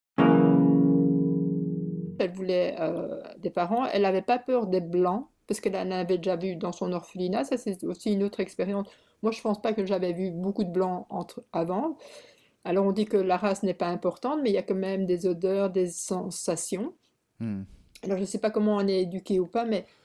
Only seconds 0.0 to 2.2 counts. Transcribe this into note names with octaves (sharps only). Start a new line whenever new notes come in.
F#2 C#3 E3 A#3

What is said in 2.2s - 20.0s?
Elle voulait euh, des parents. Elle n'avait pas peur des blancs, parce qu'elle en avait déjà vu dans son orphelinat. Ça, c'est aussi une autre expérience. Moi, je pense pas que j'avais vu beaucoup de blancs entre, avant. Alors, on dit que la race n'est pas importante, mais il y a quand même des odeurs, des sensations. Hmm. Alors, je ne sais pas comment on est éduqué ou pas, mais